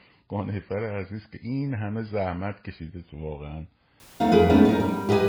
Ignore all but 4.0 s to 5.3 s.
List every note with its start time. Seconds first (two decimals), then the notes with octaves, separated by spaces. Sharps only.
4.20 D#2 A3 B3 D#4 F5
4.32 F2 G#4 A#4 B4
4.49 G#3 A3 B3 C#4 D#4 E4
4.65 D#4 A#4
4.80 G3
5.09 G4 B4 D#5 E5 G#5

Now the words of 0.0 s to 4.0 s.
قانیفر عزیز که این همه زحمت کشیده تو واقعا